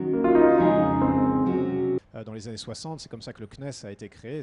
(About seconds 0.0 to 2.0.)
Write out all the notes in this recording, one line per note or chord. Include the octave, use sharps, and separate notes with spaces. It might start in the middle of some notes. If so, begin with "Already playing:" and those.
Already playing: D#3 F#3 C#4 F#4
A#3
F4
D#4
F4
F2 C#3 G#3 C#4 D#4 G#4
C4
C3 F#3 C#4 F#4